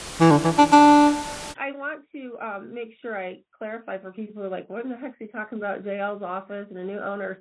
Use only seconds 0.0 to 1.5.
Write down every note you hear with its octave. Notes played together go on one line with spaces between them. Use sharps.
E3
D3
E3
D4
D4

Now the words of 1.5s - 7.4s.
I want to um, make sure I clarify for people who are like, "What in the heck is he talking about?" JL's office and a new owner.